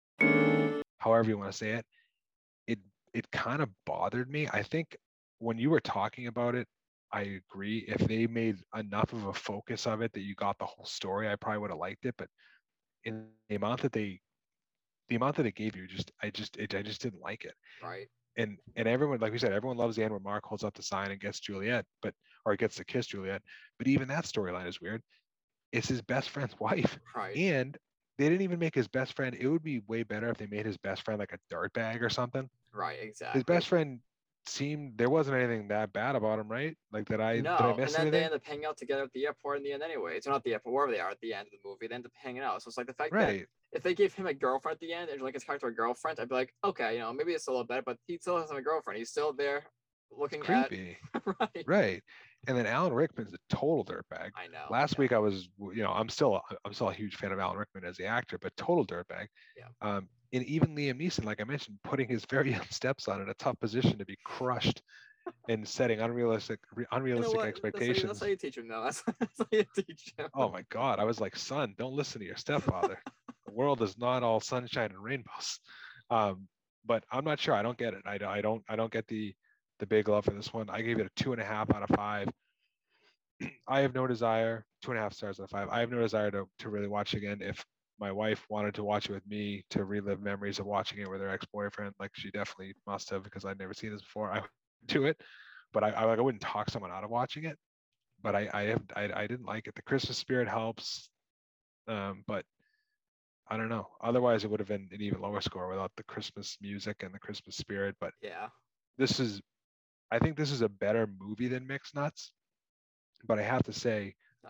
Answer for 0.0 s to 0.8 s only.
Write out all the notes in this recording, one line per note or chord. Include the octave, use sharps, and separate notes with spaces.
D#3 G#3 A#3 C#4 D4 A4 C#7